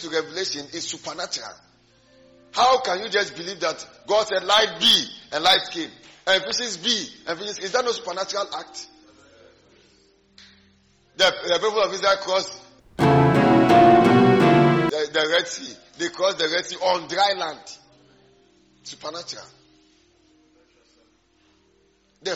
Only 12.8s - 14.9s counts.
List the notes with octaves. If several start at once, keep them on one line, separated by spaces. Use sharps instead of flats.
E2 C#3 F3 A3 E4
C#2 B2 G#3 C#4 F#4
A2 F3 A#3 D4 F4 F#4
C2 B2 G3 B3 F#4
D3 F3 A#3 D4 E4 F4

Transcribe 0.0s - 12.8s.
to Revelation is supernatural. How can you just believe that God said light be and light came? And Ephesians B, Ephesians, is is that no supernatural act? The, the people of Israel crossed